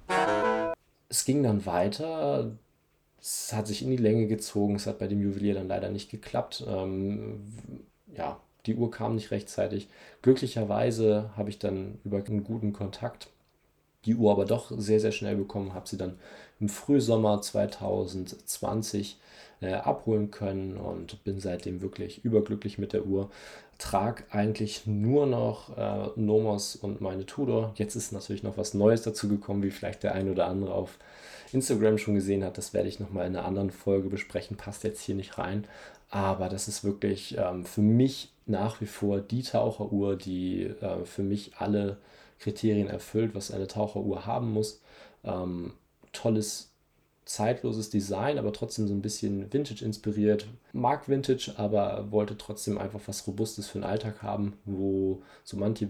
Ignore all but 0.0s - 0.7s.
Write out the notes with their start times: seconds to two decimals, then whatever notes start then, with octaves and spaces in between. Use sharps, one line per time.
0.09 D#3 F#3
0.17 E4
0.26 G#2
0.42 A2 B4